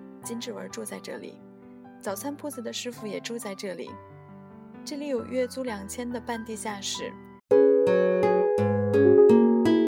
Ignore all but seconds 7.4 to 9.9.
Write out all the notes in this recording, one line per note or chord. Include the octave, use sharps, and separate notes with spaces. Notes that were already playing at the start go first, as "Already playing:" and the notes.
C#4 G#4 B4
F#3
G#4
G#2
C#4 G#4
F#4
G#4
A#3
E4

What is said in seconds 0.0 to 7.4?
金志文住在这里。早餐铺子的师傅也住在这里，这里有月租两千的半地下室，